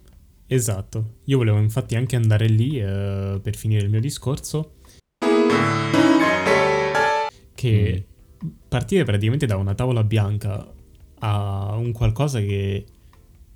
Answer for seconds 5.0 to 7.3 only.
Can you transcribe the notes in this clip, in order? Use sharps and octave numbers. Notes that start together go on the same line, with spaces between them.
A#3 B3 E4 G#4
A2 D3 E6
E3 C#4 D#4 E4
F#2 D#5 C6 G#6 A6 C#7
D2 G3 A4 C#5 B6 C#7
A4 D5 G#5 A5 F6 G#6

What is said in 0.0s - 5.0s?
Esatto, io volevo infatti anche andare lì eh, per finire il mio discorso,